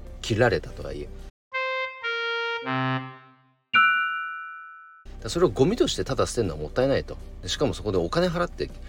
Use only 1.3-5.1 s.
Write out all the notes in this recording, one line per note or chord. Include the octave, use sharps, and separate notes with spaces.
C5
A#4
C3
E6 F#6 D7 F7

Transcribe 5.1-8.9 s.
それをゴミとしてただ捨てるのはもったいないと。しかもそこでお金払って